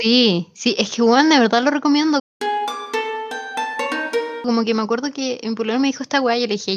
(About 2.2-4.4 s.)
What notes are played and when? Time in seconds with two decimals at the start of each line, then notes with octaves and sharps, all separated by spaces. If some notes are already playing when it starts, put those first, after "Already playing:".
2.41 G#4
2.68 D6
2.93 A4
3.31 G5
3.57 A5
3.79 C#5
3.92 D#4
4.13 A#4